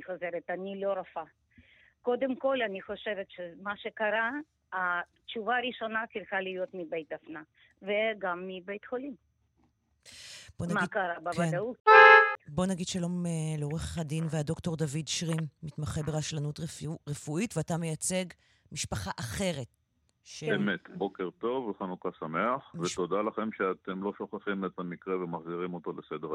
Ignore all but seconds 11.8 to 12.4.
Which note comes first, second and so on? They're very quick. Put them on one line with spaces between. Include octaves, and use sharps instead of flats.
A4 C5 G#4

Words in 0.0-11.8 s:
חוזרת, אני לא רפה. קודם כל, אני חושבת שמה שקרה, התשובה הראשונה צריכה להיות מבית דפנה, וגם מבית חולים. בוא נגיד, מה קרה בוודאות?